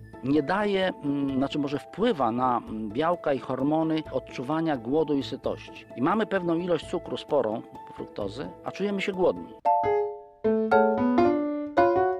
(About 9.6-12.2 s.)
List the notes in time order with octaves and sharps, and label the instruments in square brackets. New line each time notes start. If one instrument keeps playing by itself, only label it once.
[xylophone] D5 F5 A5
[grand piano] G#4
A3
[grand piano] A3 [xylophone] G#4 C#5 F#5 A5 F6
[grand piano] B3
F4
D4
[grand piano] F4 [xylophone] C#5 F5 B5 F#6
[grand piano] F#4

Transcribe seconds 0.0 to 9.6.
nie daje, mm, znaczy może wpływa na białka i hormony odczuwania głodu i sytości. I mamy pewną ilość cukru sporą, fruktozy, a czujemy się głodni.